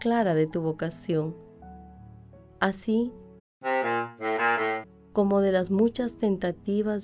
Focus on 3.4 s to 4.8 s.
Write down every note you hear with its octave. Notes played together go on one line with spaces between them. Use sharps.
C3
A#2
A2
A#2
A2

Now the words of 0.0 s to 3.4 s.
clara de tu vocación, así